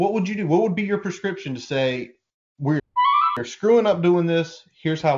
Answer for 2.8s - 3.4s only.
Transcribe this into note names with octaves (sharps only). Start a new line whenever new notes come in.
B5
C#6
D6
E6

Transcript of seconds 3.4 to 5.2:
are screwing up doing this. Here's how